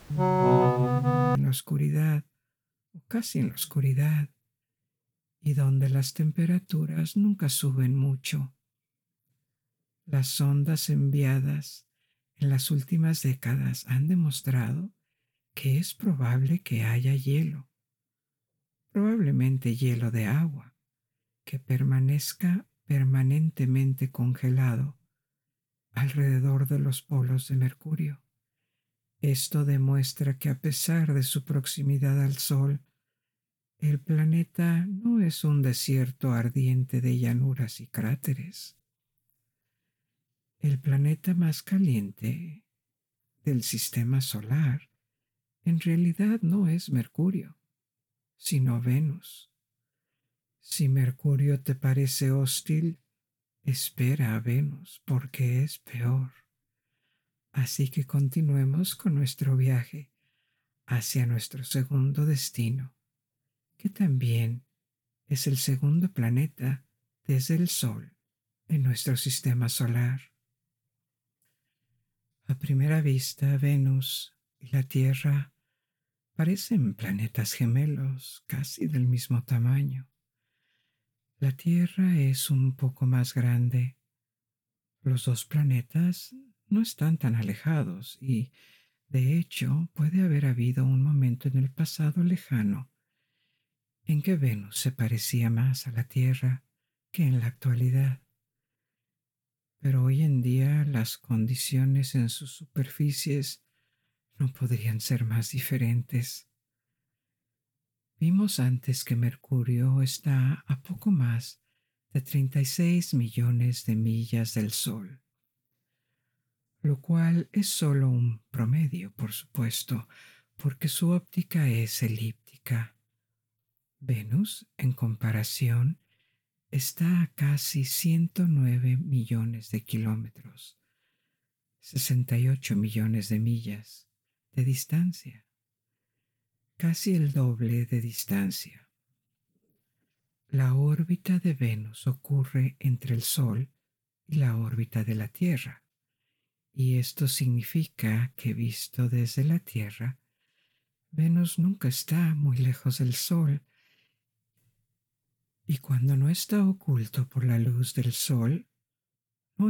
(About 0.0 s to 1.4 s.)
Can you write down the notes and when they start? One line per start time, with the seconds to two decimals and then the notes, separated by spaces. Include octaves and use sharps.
0.10 D3
0.17 C#3 F#3
0.38 B2
0.48 C3
0.59 B3
0.80 C3 B3
0.96 D3
1.02 B3
1.13 D#3